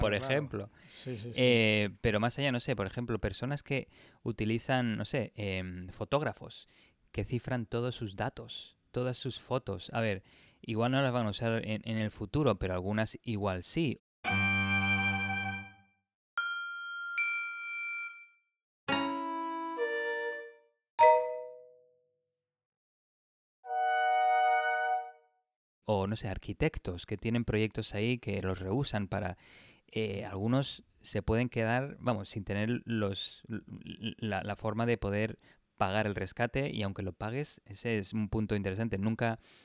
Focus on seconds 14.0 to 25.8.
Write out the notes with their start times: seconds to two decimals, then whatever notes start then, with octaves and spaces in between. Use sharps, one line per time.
14.24 G2 G5
16.38 F6
17.18 D7
18.88 C#4 E4 A#5
19.78 A#4 D5
20.99 B4 D#5 A#5
23.66 A#4 D#5 F#5